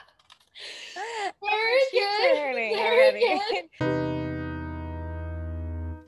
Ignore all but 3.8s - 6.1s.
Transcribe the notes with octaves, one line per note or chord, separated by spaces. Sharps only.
E2 C3 C4 D#4 G4 B4